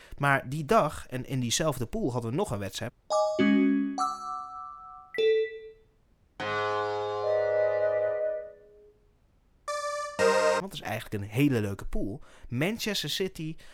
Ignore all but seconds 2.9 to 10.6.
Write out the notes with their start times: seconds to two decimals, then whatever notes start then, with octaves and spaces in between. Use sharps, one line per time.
3.10 D#5 G#5 D6
3.39 G#3 C#4 F#4
3.98 F#5 D6 E6
5.14 A4 B6
6.40 G#2
7.21 B4 D5 D#5
9.68 D5
10.19 G2 A#4 C5 D#5 A#5 E7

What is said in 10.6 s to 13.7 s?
Want het is eigenlijk een hele leuke pool. Manchester City,